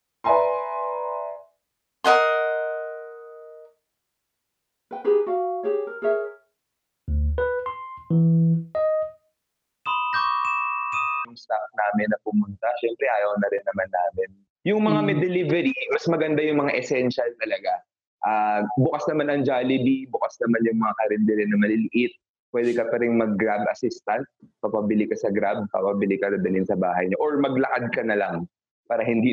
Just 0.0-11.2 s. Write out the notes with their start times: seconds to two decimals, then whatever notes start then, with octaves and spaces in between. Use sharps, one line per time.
0.24 B4 D5 E5 G#5 A#5 C6
2.04 A#4 D#5 F#5 C6
4.91 B4 G5
5.04 D#4 G4 G#4 B4
5.26 F#4 D5 F5
5.63 G4 G#4 C#5
5.87 A#4
6.02 G#4 A#4 C#5 E5
7.08 D2
7.38 B4
7.66 C6
8.11 E3
8.75 D#5
9.86 B5 C6 D#6 E7
10.13 C#6 D6 G6 A#6
10.45 E7
10.92 D#6 D#7 E7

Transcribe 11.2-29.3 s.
yung staff namin na pumunta? Syempre ayaw na rin naman namin. Yung mga may delivery, mas maganda yung mga essential talaga. Ah, bukas naman ang Jollibee, bukas naman yung mga karindere na maliliit. Pwede ka pa rin mag-grab assistant, papabili ka sa grab, papabili ka dadalhin sa bahay niyo. Or maglakad ka na lang para hindi